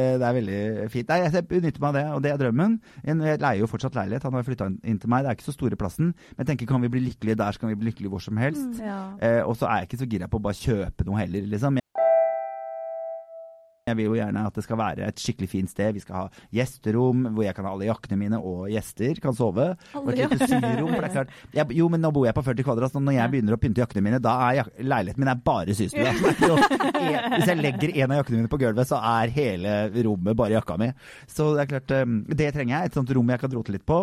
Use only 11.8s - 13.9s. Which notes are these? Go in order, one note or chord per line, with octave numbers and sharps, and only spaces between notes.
E5 G5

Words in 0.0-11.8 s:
det er veldig fint. Nei, jeg benytter meg av det, og det er drømmen. Jeg leier jo fortsatt leilighet, han har flytta inn til meg, det er ikke så store plassen. Men jeg tenker kan vi bli lykkelige der, så kan vi bli lykkelige hvor som helst. Ja. Eh, og så er jeg ikke så gira på å bare kjøpe noe heller, liksom.